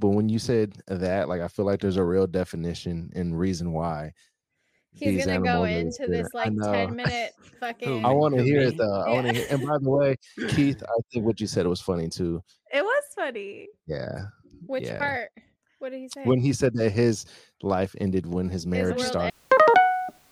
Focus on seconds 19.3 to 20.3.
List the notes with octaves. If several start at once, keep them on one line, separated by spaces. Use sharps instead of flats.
C5
D#5
A#4
F#5